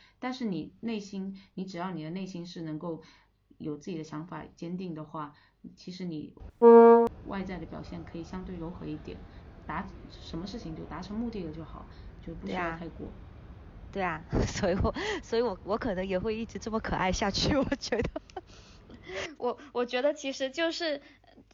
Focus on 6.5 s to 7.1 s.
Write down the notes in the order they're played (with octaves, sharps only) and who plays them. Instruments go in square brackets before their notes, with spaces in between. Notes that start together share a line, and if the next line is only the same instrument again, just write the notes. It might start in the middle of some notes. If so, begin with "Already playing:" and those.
[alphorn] A#3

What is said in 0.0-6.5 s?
但是你内心，你只要你的内心是能够有自己的想法坚定的话，其实你